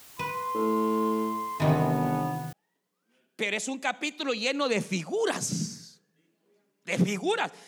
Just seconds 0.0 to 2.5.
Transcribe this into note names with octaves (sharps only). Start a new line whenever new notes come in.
B4 C6
A2
G1 C3 D#3 E3 B3